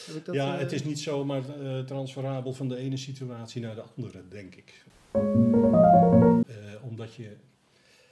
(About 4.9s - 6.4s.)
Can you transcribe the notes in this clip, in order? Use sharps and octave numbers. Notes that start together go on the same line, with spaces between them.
G#3 C#5
A#2
G#3 A#4
C#5
F3 D#5
F5
F3 C#5
A#4
A#2 C#5
A#4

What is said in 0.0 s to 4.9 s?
Dat, ja, uh... het is niet zomaar uh, transferabel van de ene situatie naar de andere, denk ik.